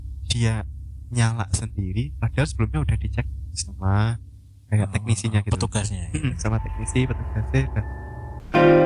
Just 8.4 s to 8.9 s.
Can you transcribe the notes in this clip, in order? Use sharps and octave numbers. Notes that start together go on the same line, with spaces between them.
D#3 G3 C4 F4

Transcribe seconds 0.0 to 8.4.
dia nyala sendiri padahal sebelumnya udah dicek sama kayak teknisinya gitu Petugasnya. Mm, sama teknisi petugasnya udah